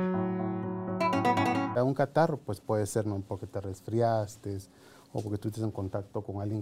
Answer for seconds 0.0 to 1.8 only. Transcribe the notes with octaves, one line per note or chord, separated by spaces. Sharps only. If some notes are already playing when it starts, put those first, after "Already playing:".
Already playing: F#3
A2
A2
F#3
F#3
E4
A2 C#4
B3
A2 C#4
B3
C#4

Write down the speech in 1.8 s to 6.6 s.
da un catarro, pues puede ser ¿no? porque te resfriaste o porque estuviste en contacto con alguien